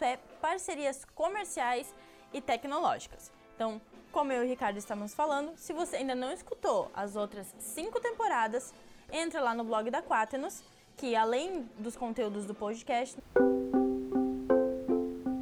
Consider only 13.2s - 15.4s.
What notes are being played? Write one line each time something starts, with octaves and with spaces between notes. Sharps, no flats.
C4 G4 B4
C4 G4
C4 G4
C4 F4 A4 C5
C4 F4 A4
C4